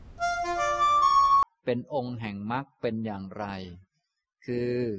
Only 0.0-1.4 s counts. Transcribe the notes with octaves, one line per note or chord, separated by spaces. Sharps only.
F5
F4
D5
D6
C#6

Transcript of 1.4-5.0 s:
เป็นองค์แห่งมรรคเป็นอย่างไรคือ